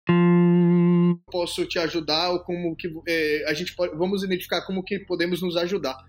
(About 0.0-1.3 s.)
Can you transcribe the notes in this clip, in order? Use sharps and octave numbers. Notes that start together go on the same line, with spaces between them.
F3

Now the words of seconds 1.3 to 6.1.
posso te ajudar? Ou como que é, a gente pode. Vamos identificar como que podemos nos ajudar.